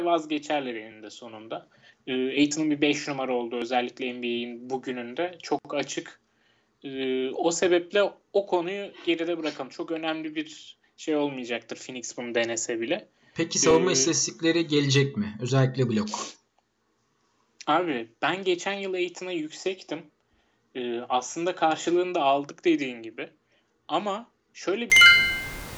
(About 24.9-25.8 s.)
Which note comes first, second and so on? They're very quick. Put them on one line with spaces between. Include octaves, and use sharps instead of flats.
C7 F#7 F6 G6